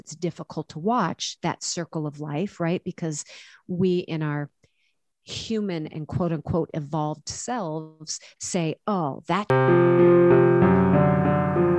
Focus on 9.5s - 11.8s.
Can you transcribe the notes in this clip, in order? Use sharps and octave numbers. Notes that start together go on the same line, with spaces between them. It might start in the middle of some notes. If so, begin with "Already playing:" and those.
Already playing: C3
F3
F3
C3
F#2
D3
D3
F3